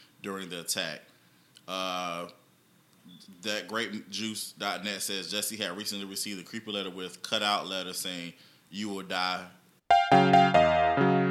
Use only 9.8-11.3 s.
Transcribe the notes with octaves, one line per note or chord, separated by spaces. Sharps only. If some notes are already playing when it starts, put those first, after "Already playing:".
F5 G5
C#3 F#3 F5 G5
F5 G5
E2 D#5 F5
C#3 F#3